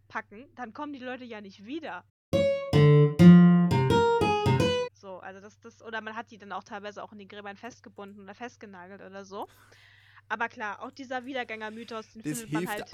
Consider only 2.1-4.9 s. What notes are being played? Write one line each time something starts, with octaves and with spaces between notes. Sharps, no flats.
C#5
D3
F3
C3
A#4
G#4
C3
B4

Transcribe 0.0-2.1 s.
packen, dann kommen die Leute ja nicht wieder.